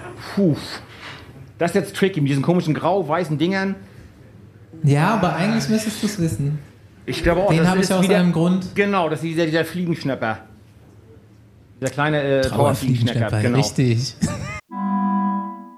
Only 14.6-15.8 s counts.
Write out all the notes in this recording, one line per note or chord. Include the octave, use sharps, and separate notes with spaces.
G3 G#3 A#3 B3 E4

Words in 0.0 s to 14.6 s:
Puh. Das ist jetzt tricky mit diesen komischen grau-weißen Dingern. Ja, aber eigentlich müsstest du es wissen. Ich glaube auch, Den habe ich aus wieder, einem Grund. Genau, das ist dieser, dieser Fliegenschnapper. Dieser kleine äh, Trauerfliegenschnapper. Genau. richtig.